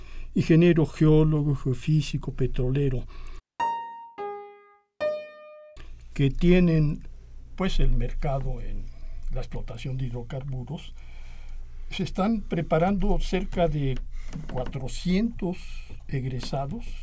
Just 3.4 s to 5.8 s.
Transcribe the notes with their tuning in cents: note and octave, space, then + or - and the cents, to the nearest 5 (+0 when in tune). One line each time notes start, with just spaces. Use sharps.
A#5 -10
G#4 -30
D#5 -45